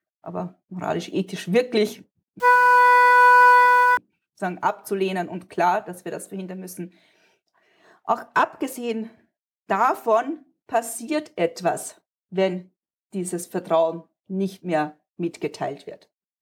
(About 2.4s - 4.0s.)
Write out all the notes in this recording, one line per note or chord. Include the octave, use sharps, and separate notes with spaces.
B4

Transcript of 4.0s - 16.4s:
sagen, abzulehnen und klar, dass wir das verhindern müssen. Auch abgesehen davon passiert etwas, wenn dieses Vertrauen nicht mehr mitgeteilt wird.